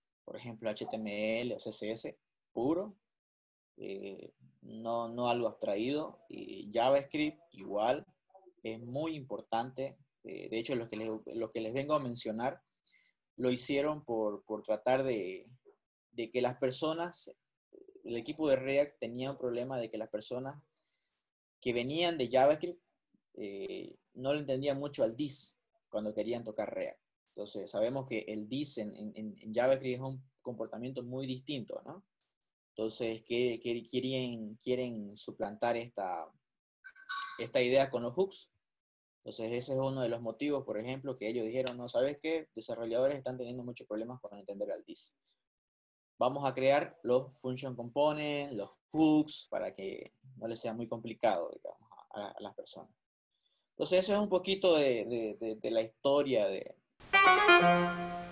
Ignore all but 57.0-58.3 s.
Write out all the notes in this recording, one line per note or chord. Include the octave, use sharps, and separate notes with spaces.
G4
F#4
G#4
F4
F3